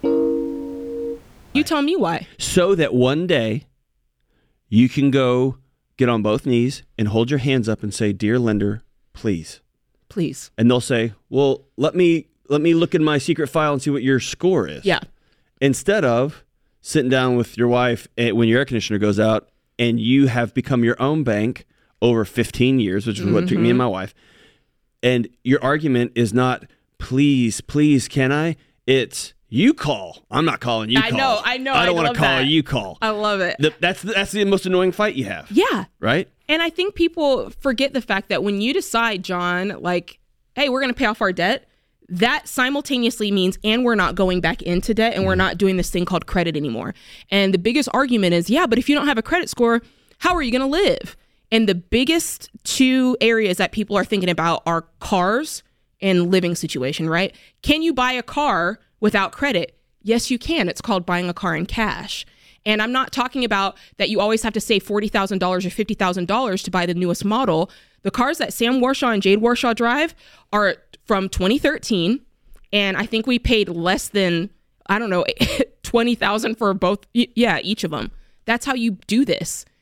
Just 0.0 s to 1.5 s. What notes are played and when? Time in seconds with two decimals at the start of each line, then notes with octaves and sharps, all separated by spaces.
0.04 C#4 E4 A#4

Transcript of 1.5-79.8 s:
you tell me why. So that one day you can go get on both knees and hold your hands up and say, Dear lender, please Please. and they'll say, "Well, let me let me look in my secret file and see what your score is." Yeah. Instead of sitting down with your wife eh, when your air conditioner goes out and you have become your own bank over 15 years, which is what took Mm-hmm. me and my wife. And your argument is not, please, please, can I? It's you call. I'm not calling you. I call. know, I know, I I don't want to call that. you. Call. I love it. The- that's that's the most annoying fight you have. yeah. Right. And I think people forget the fact that when you decide, John, like, hey, we're going to pay off our debt, that simultaneously means, and we're not going back into debt and we're mm-hmm. not doing this thing called credit anymore. And the biggest argument is, yeah, but if you don't have a credit score, how are you going to live? And the biggest two areas that people are thinking about are cars and living situation, right? Can you buy a car without credit? Yes, you can. It's called buying a car in cash. And I'm not talking about that you always have to save $40,000 or $50,000 to buy the newest model. The cars that Sam Warshaw and Jade Warshaw drive are from 2013. And I think we paid less than, I don't know, 20,000 for both. Yeah, each of them. That's how you do this.